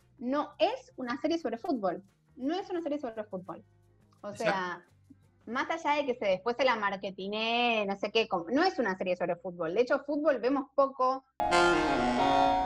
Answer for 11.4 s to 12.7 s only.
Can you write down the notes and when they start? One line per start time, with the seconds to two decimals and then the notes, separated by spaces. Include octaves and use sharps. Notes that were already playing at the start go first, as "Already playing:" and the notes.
Already playing: D#5 F5 F#5 G#5
11.51 F3
11.74 D#3
11.87 C#3
11.96 B2
12.19 C#3 F#5 A#5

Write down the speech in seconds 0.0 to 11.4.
no es una serie sobre fútbol, no es una serie sobre fútbol. O sea, más allá de que se después se la marketiné, no sé qué, no es una serie sobre fútbol. De hecho, fútbol vemos poco,